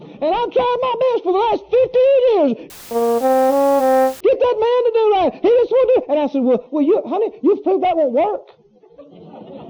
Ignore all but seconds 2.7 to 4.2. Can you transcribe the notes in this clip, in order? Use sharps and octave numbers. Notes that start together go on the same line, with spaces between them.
A#3
C4
C#4
C4